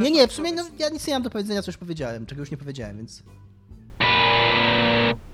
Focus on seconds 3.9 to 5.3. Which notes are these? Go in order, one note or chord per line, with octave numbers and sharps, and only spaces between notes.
A#2 B4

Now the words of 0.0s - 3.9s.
Nie, nie, w sumie no, ja nic nie mam do powiedzenia, co już powiedziałem, czego już nie powiedziałem, więc...